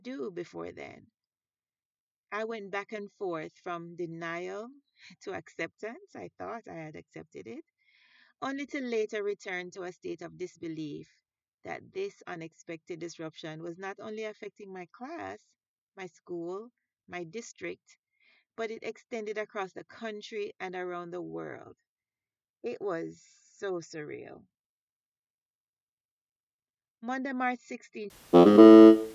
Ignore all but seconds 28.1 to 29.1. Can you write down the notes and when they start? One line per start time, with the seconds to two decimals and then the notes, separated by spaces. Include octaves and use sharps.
28.34 F2
28.45 G#2
28.57 A2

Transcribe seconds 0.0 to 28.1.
do before then. I went back and forth from denial to acceptance. I thought I had accepted it only to later return to a state of disbelief that this unexpected disruption was not only affecting my class, my school, my district, but it extended across the country and around the world. It was so surreal. Monday, March 16